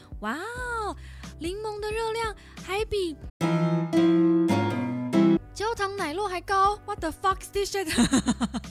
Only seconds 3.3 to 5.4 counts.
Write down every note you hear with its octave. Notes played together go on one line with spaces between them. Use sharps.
E3 F3 D#4
F3 E4
G#2 A#3 B3 C#4 F4
B2
E3 G3 C4 E4 F#4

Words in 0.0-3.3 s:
哇哦，柠檬的热量还比。